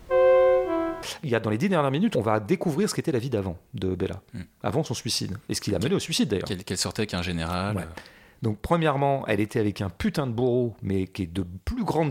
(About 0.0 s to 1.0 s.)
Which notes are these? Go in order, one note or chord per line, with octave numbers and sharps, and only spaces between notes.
F#4 C5
E4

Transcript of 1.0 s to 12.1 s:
Il y a dans les dix dernières minutes, on va découvrir ce qu'était la vie d'avant de Bella, hmm. avant son suicide, et ce qui l'a mené au suicide d'ailleurs. Qu'elle sortait avec un général. Donc, premièrement, elle était avec un putain de bourreau, mais qui est de plus grande